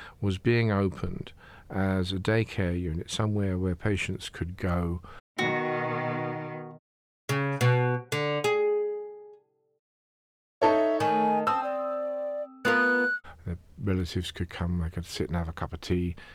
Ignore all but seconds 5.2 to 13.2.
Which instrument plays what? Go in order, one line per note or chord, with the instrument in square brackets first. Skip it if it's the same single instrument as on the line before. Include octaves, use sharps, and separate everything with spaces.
[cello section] B2 D#3 [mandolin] F#4
[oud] C#3
B2
D3
G#4
[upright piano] D#4 A4 C#5 [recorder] E5
[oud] D#3 A3 [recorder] G#5
[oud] C4 [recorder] A5 [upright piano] D#6 E6
[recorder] D5
[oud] B3 F4 A#4 [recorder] F#6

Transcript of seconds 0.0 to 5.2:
was being opened as a daycare unit, somewhere where patients could go,